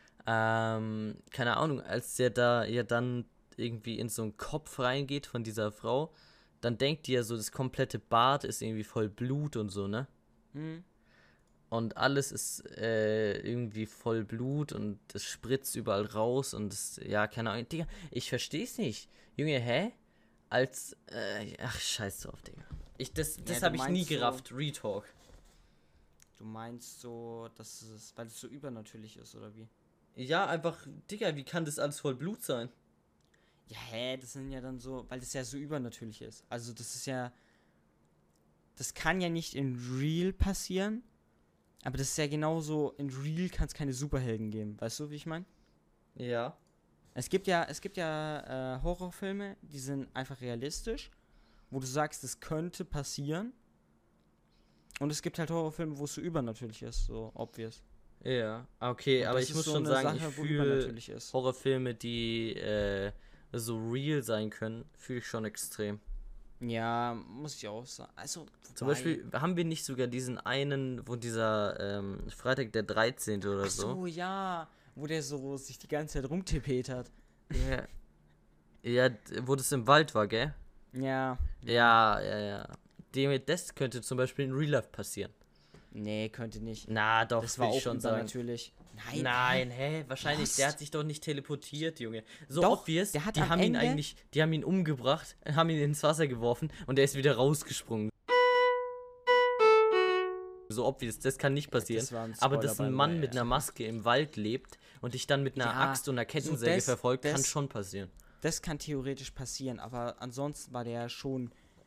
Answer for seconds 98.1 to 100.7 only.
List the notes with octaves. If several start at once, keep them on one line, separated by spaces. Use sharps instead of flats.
B4
B4
A4
F#4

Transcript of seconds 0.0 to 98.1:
Ähm, keine Ahnung, als der da ja dann irgendwie in so einen Kopf reingeht von dieser Frau, dann denkt die ja so, das komplette Bad ist irgendwie voll Blut und so, ne? Hm. Und alles ist äh, irgendwie voll Blut und es spritzt überall raus und es, ja, keine Ahnung. Digga, ich versteh's nicht. Junge, hä? Als, äh, ach, scheiß drauf, Digga. Ich, das das du habe ich nie meinst so- gerafft, Retalk. Du meinst so, dass es, weil es so übernatürlich ist, oder wie? Ja, einfach, Digga, wie kann das alles voll Blut sein? Ja, hä, das sind ja dann so, weil das ja so übernatürlich ist. Also das ist ja, das kann ja nicht in Real passieren, aber das ist ja genauso, in Real kann es keine Superhelden geben. Weißt du, wie ich meine? Ja. Es gibt ja, es gibt ja äh, Horrorfilme, die sind einfach realistisch, wo du sagst, es könnte passieren. Und es gibt halt Horrorfilme, wo es so übernatürlich ist, so obvious. Ja, okay, aber ich muss so schon sagen, Sache, ich fühle. Horrorfilme, die äh, so real sein können, fühle ich schon extrem. Ja, muss ich auch sagen. Also, Zum Beispiel haben wir nicht sogar diesen einen, wo dieser ähm, Freitag der 13. oder Ach so, ja, wo der so sich die ganze Zeit rumtippet hat. Ja. Ja, wo das im Wald war, gell? Ja, Ja, ja, ja. Dem, das könnte zum Beispiel in Real Life passieren. Nee, könnte nicht. Na, doch, das war auch schon sagen. natürlich. Nein, Nein, hä? Wahrscheinlich, der Was? hat sich doch nicht teleportiert, Junge. So Doch, obvious, der hat die haben ihn Ende- eigentlich, die haben ihn umgebracht, haben ihn ins Wasser geworfen und er ist wieder rausgesprungen.